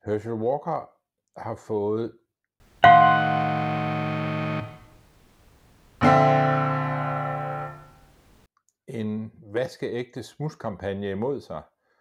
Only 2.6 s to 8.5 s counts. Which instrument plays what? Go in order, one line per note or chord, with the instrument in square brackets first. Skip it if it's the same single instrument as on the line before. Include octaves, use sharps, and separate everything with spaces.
[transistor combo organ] A2 D#3 [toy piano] F5 [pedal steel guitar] F#5 C6
[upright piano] A#1 D3 C4 E5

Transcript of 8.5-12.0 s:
en vaskeægte smuskampagne imod sig,